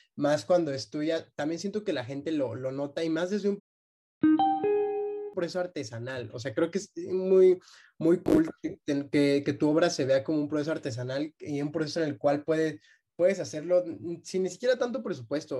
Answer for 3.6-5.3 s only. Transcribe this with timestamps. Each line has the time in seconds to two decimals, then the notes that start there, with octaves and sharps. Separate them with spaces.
4.23 D#4
4.39 G5
4.64 G#4